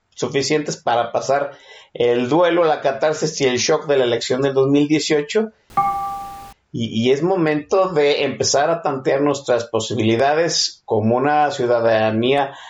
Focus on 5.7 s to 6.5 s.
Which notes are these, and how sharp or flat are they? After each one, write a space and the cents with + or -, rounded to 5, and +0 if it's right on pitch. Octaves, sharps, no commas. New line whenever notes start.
G5 +20 D6 -5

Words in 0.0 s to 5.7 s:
suficientes para pasar el duelo, la catarsis y el shock de la elección del 2018